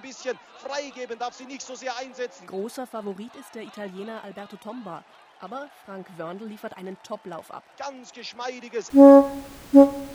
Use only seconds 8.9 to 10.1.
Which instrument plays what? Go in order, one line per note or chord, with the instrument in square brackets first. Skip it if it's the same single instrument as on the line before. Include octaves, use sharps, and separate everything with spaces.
[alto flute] C#4
C#4